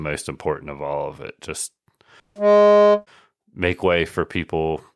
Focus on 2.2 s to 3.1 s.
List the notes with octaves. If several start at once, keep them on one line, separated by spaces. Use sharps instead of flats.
G#3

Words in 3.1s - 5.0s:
make way for people